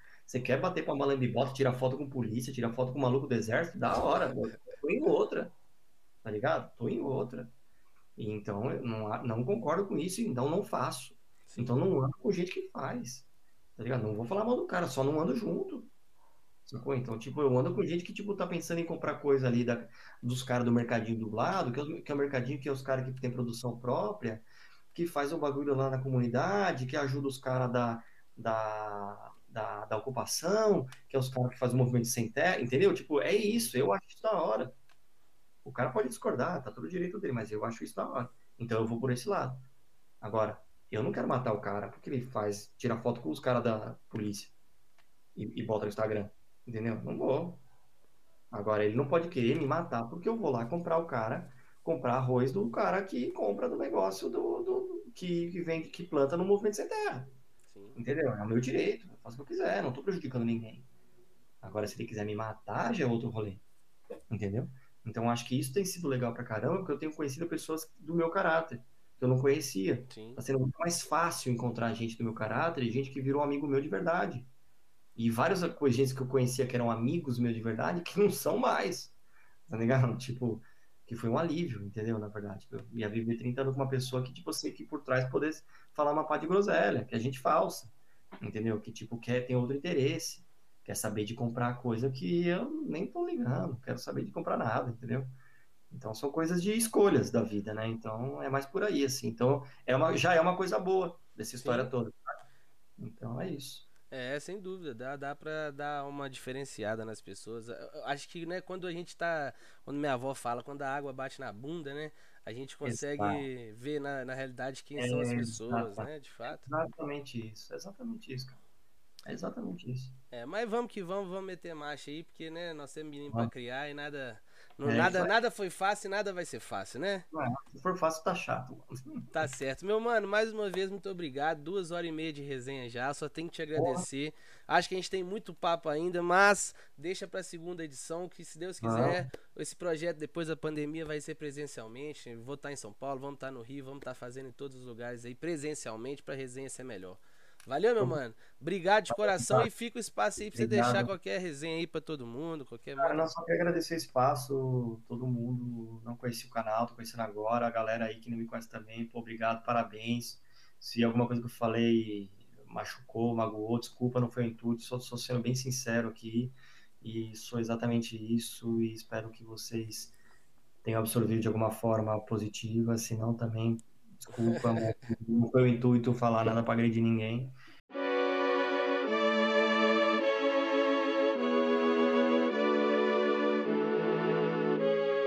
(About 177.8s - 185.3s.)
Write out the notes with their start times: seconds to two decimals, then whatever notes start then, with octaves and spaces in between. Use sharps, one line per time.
177.93 C#4 F#4 B4 D5
179.08 A3 E4 A4 D5
180.22 C#4 E4 A4 C#5
181.37 B3 E4 G#4 C#5
182.51 A3 D4 F#4 B4 D5
183.65 E3 A3 D4 F#4 A4
184.80 C#4 G#4 C#5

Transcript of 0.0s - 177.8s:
Você quer bater pra uma lambibota, tirar foto com polícia, tirar foto com o maluco do exército? Da hora, tô em outra. Tá ligado? Tô em outra. Então, eu não, não concordo com isso, então não faço. Sim. Então não ando com gente que faz. Tá ligado? Não vou falar mal do cara, só não ando junto. Sacou? Então, tipo, eu ando com gente que, tipo, tá pensando em comprar coisa ali da, dos caras do mercadinho do lado, que é, que é o mercadinho que é os caras que tem produção própria, que faz o bagulho lá na comunidade, que ajuda os caras da, da, da, da, ocupação, que é os caras que fazem o movimento sem terra, entendeu? Tipo, é isso, eu acho isso da hora. O cara pode discordar, tá todo direito dele, mas eu acho isso da hora. Então eu vou por esse lado. Agora, eu não quero matar o cara porque ele faz, tira foto com os caras da polícia e, e bota no Instagram. Entendeu? Não vou. Agora, ele não pode querer me matar porque eu vou lá comprar o cara, comprar arroz do cara que compra do negócio do, do que, que vende, que planta no movimento sem terra. Sim. Entendeu? É o meu direito. Eu faço o que eu quiser, não tô prejudicando ninguém. Agora, se ele quiser me matar, já é outro rolê. Entendeu? Então, acho que isso tem sido legal pra caramba, porque eu tenho conhecido pessoas do meu caráter que eu não conhecia. Sim. Tá sendo muito mais fácil encontrar gente do meu caráter e gente que virou amigo meu de verdade. E várias coisas que eu conhecia que eram amigos meus de verdade que não são mais. Tá ligado? Tipo, que foi um alívio, entendeu? Na verdade. Eu ia viver 30 anos com uma pessoa que, tipo, sei que por trás pudesse falar uma pá de groselha, que é gente falsa. Entendeu? Que, tipo, quer, tem outro interesse. Quer saber de comprar coisa que eu nem tô ligando. Quero saber de comprar nada, entendeu? Então são coisas de escolhas da vida, né? Então é mais por aí, assim. Então é uma, já é uma coisa boa dessa história Sim. toda. Então é isso. É, sem dúvida, dá, dá pra dar uma diferenciada nas pessoas. Acho que, né, quando a gente tá. Quando minha avó fala, quando a água bate na bunda, né? A gente consegue Exato. ver na, na realidade quem é, são as pessoas, né? De fato. Exatamente isso, exatamente isso, cara. É exatamente isso. É, mas vamos que vamos, vamos meter marcha aí, porque, né, nós temos menino pra criar e nada. Não, é, nada, nada foi fácil e nada vai ser fácil, né? Não, se for fácil, tá chato. Tá certo. Meu mano, mais uma vez, muito obrigado. Duas horas e meia de resenha já. Só tenho que te agradecer. Porra. Acho que a gente tem muito papo ainda, mas deixa pra segunda edição, que se Deus quiser, ah. esse projeto depois da pandemia vai ser presencialmente. Vou estar em São Paulo, vamos estar no Rio, vamos estar fazendo em todos os lugares aí presencialmente pra resenha ser melhor. Valeu, meu mano. Obrigado de coração e fica o espaço aí pra você deixar qualquer resenha aí pra todo mundo, qualquer. Cara, não, só quero agradecer o espaço, todo mundo. Não conheci o canal, tô conhecendo agora. A galera aí que não me conhece também, pô, obrigado, parabéns. Se alguma coisa que eu falei machucou, magoou, desculpa, não foi o intuito, só sou sendo bem sincero aqui e sou exatamente isso e espero que vocês tenham absorvido de alguma forma positiva, se não também Desculpa, não foi o intuito falar nada para agredir ninguém.